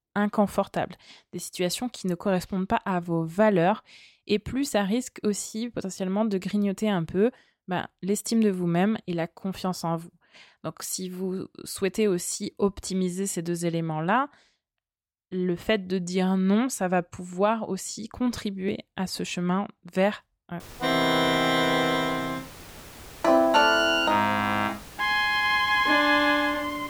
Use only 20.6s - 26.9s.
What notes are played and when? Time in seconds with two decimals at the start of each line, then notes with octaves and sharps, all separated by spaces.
20.81 C3 D#3 E3 B3 C4
23.24 C4 E4 B4 D5
23.54 A3 A4 D5 F6 F#6
24.07 G#2 D#4
25.00 G#5 C6
25.86 D4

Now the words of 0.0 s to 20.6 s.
inconfortables, des situations qui ne correspondent pas à vos valeurs, et plus ça risque aussi potentiellement de grignoter un peu ben, l'estime de vous-même et la confiance en vous. Donc si vous souhaitez aussi optimiser ces deux éléments-là, le fait de dire non, ça va pouvoir aussi contribuer à ce chemin vers euh,